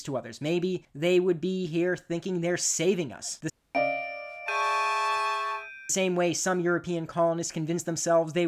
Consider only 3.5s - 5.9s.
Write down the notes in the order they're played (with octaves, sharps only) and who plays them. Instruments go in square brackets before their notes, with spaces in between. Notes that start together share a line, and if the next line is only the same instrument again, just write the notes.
[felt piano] D5 D#5 F5 [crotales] D7
[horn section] G#4 E5 A5 [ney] C#6 [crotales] G6 D#7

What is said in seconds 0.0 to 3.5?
to others. Maybe they would be here thinking they're saving us. The